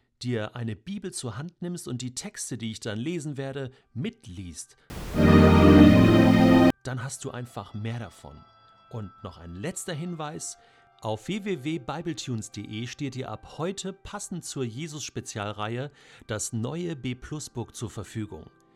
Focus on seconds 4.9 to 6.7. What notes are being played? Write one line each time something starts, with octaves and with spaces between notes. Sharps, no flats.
F2 D#3 G3 A#3 D4 D#5
A2 F3 C4
D#5